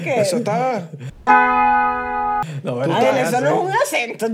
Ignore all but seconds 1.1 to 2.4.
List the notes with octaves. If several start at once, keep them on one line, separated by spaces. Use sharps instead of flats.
B3 G#4 B4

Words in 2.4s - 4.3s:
No, bueno, Adele, eso no es un acento.